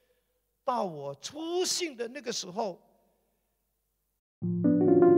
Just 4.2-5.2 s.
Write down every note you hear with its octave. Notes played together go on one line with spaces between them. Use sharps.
A2 F3
B3 D4
F#4
C#4 F4
F4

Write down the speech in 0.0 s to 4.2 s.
到我初信的那个时候，